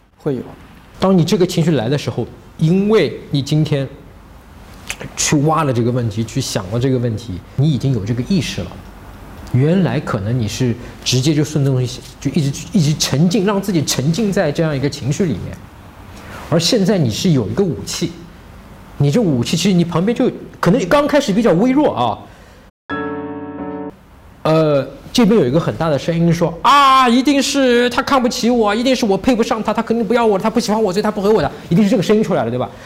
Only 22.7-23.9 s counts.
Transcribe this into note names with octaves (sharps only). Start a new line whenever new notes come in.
F#2 D3 F#3 A3 E6 G#6
F#2 D3 F#3 A3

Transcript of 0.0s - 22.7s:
会有。当你这个情绪来的时候，因为你今天去挖了这个问题，去想了这个问题，你已经有这个意识了。原来可能你是直接就顺着东西，就一直一直沉浸，让自己沉浸在这样一个情绪里面，而现在你是有一个武器，你这武器其实你旁边就可能刚开始比较微弱啊，